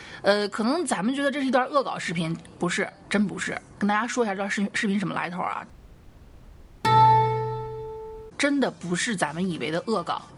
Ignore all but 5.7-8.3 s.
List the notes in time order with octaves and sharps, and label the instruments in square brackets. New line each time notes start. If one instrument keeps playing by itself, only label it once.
[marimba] B2 A#6 [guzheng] A4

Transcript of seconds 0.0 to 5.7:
呃，可能咱们觉得这是一段恶搞视频，不是，真不是。跟大家说一下这段视频视频什么来头啊？